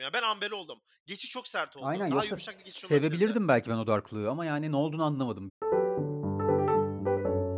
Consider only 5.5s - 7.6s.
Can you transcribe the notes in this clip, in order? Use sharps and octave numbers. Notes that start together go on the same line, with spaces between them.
A4
F#3 G4 B4
D3
G2
A4
D3 G4 B4
G4
A4
G2
G2
G4 B4
B4
F#2 A4 C#5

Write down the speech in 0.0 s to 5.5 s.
Yani ben ambeli oldum. Geçiş çok sert oldu. Aynen Daha yumuşak bir geçiş sevebilirdim belki ben o Darklığı ama yani ne olduğunu anlamadım